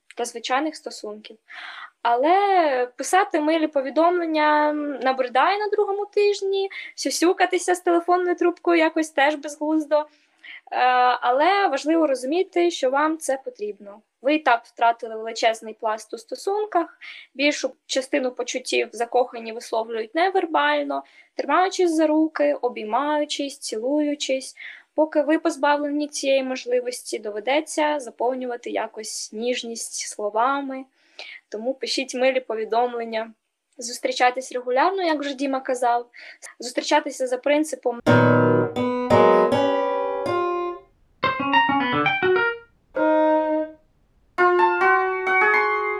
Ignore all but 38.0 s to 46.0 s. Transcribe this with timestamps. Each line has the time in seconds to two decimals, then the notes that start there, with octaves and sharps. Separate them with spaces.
38.06 A#2 D#3 F#3 B3
38.76 B3
39.10 F#3 G#3 A#3 B3
39.52 C#4 G4 B4
40.26 F4
41.24 C5
41.40 C#4
41.53 A#5
41.69 C#4
41.80 B3
41.93 D3
42.06 G5
42.23 F#4
42.36 A#4
42.96 D#4 C5
44.38 F4
44.59 A5
44.81 F#4
45.27 F#5
45.41 G#4
45.54 C6